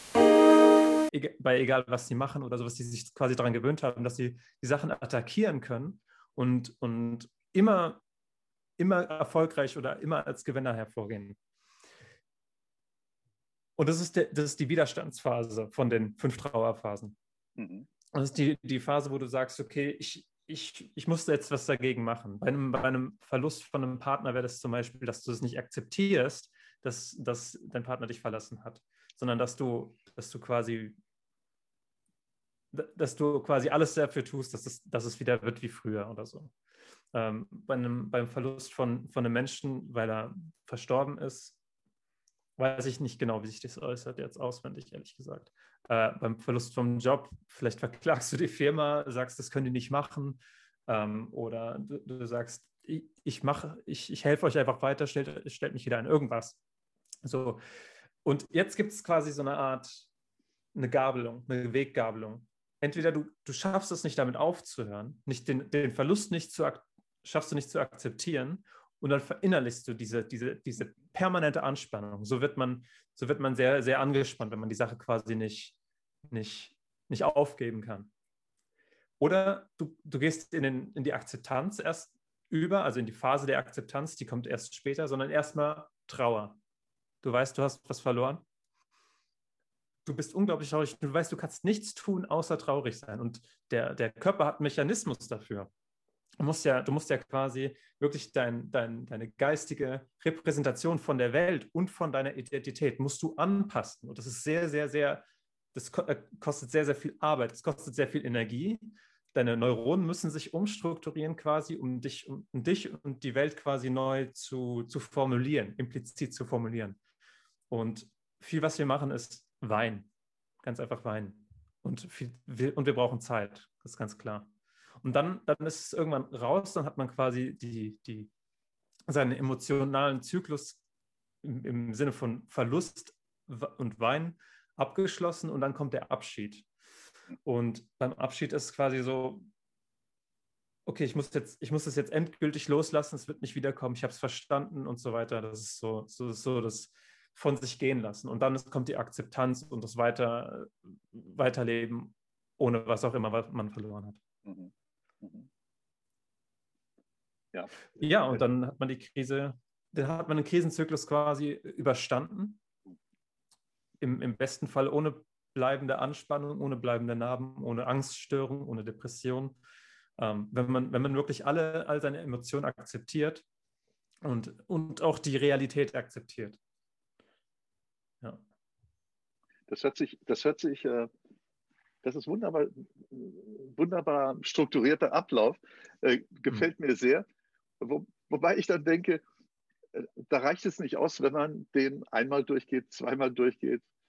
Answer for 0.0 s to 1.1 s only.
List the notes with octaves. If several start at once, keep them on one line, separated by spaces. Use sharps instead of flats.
A#3 D#4 G4 G#4 D#5